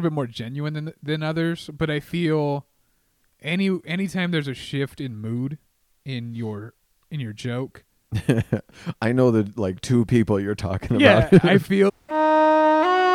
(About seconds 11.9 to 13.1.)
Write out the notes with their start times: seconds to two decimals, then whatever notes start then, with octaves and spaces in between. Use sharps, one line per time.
12.12 D#4
12.84 F#4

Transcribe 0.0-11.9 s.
bit more genuine than than others, but I feel any anytime there's a shift in mood in your in your joke. I know that like two people you're talking Yeah, about. I feel